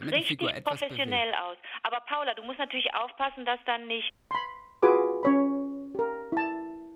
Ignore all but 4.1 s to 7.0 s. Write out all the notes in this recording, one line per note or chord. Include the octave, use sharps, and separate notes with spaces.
B5 C6
F4 F#4 G#4 B4 G#5 D6
C#4 C#5 B5
G4 A#4
E4 A5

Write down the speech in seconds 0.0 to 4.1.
Immer richtig Figur etwas professionell bewegt. aus. Aber Paula, du musst natürlich aufpassen, dass dann nicht.